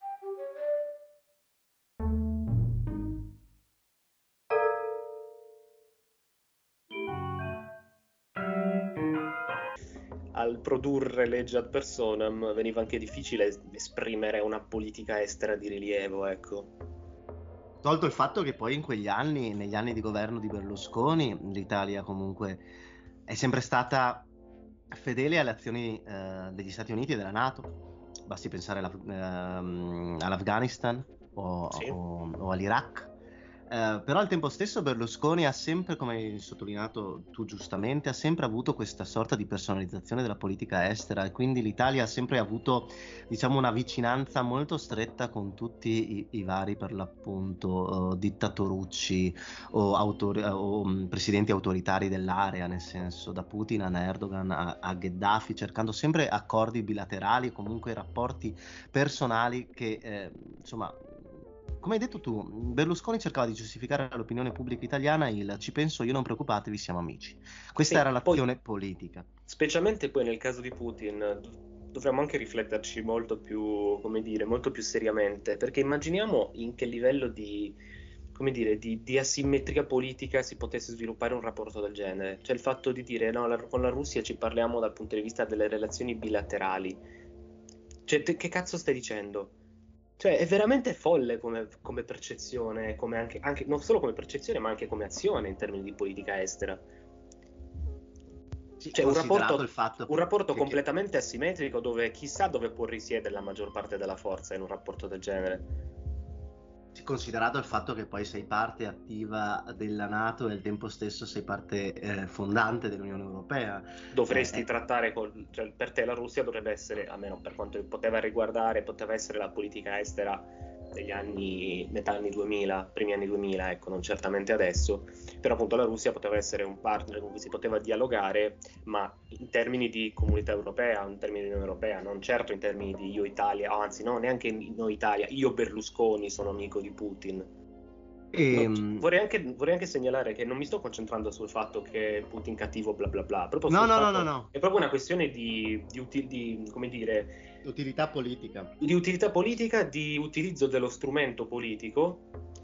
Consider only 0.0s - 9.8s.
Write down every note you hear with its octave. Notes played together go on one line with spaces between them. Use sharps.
G5
G4
C#5
D5
D#2 A3
F#1 A#2
F1
G#1 D#4
A4 A#4 D5 F5 A#5
A3 E4 G4 D7 G7
F#2 C#3 F#4 G5 F#6
A3 G6 D#7
F#3 G3 E5 F6
D#3
B4 F5 D#6
C5 G#5 A#5 B5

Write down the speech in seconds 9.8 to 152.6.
al produrre legge ad personam veniva anche difficile esprimere una politica estera di rilievo, ecco. Tolto il fatto che poi in quegli anni, negli anni di governo di Berlusconi, l'Italia comunque è sempre stata fedele alle azioni eh, degli Stati Uniti e della Nato, basti pensare alla, ehm, all'Afghanistan o, sì. o, o all'Iraq eh, però al tempo stesso Berlusconi ha sempre, come hai sottolineato tu giustamente, ha sempre avuto questa sorta di personalizzazione della politica estera e quindi l'Italia ha sempre avuto diciamo, una vicinanza molto stretta con tutti i, i vari per l'appunto uh, dittatorucci o, autori, o um, presidenti autoritari dell'area, nel senso da Putin a Erdogan a, a Gheddafi, cercando sempre accordi bilaterali e comunque rapporti personali che eh, insomma come hai detto tu, Berlusconi cercava di giustificare all'opinione pubblica italiana il ci penso io, non preoccupatevi, siamo amici. Questa sì, era l'azione poi, politica. Specialmente poi nel caso di Putin, dovremmo anche rifletterci molto più, come dire, molto più seriamente, perché immaginiamo in che livello di, come dire, di, di asimmetria politica si potesse sviluppare un rapporto del genere. Cioè il fatto di dire no, la, con la Russia ci parliamo dal punto di vista delle relazioni bilaterali. Cioè, te, che cazzo stai dicendo? Cioè, è veramente folle come, come percezione, come anche, anche, non solo come percezione, ma anche come azione in termini di politica estera. Sì, cioè, un rapporto, un rapporto che, completamente asimmetrico dove chissà dove può risiedere la maggior parte della forza in un rapporto del genere considerato il fatto che poi sei parte attiva della Nato e al tempo stesso sei parte eh, fondante dell'Unione Europea. Dovresti eh, trattare, con, cioè, per te la Russia dovrebbe essere, almeno per quanto poteva riguardare, poteva essere la politica estera degli anni, metà anni 2000, primi anni 2000, ecco, non certamente adesso, però appunto la Russia poteva essere un partner con cui si poteva dialogare, ma in termini di comunità europea, in termini di Unione Europea, non certo in termini di io Italia, anzi no, neanche noi Italia, io Berlusconi sono amico di Putin e, no, ehm, vorrei, anche, vorrei, anche, segnalare che non mi sto concentrando sul fatto che Putin cattivo bla bla bla, proprio no, no, no, no, no, è proprio una questione di, di, uti, di, come dire, utilità politica. Di utilità politica, di utilizzo dello strumento politico